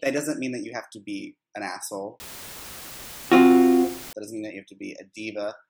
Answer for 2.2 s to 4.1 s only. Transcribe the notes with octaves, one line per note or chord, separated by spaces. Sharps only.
C4 F4 F#4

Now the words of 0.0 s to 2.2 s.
That doesn't mean that you have to be an asshole.